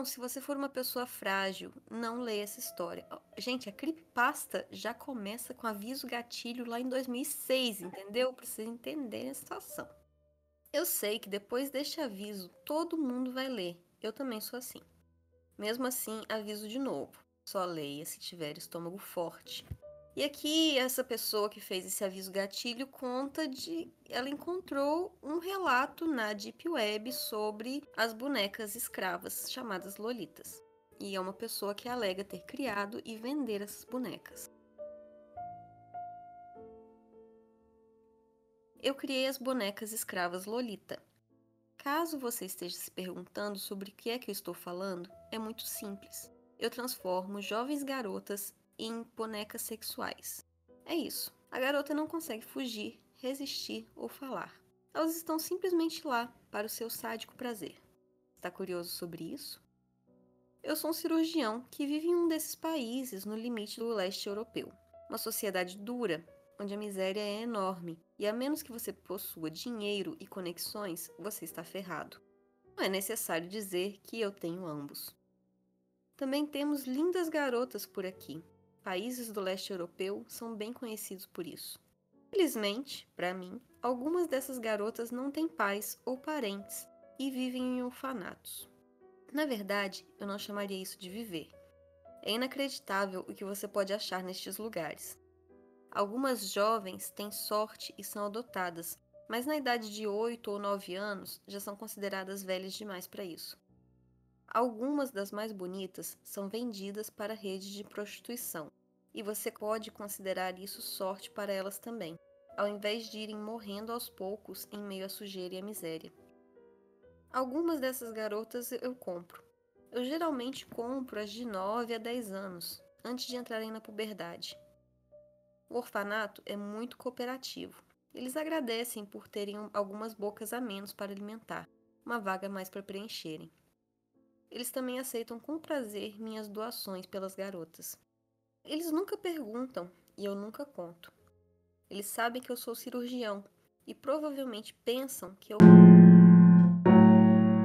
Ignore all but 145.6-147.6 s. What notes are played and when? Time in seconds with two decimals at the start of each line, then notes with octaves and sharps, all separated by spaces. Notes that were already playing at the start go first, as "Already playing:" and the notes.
Already playing: A2 F3 G#3
146.86 A2 F#3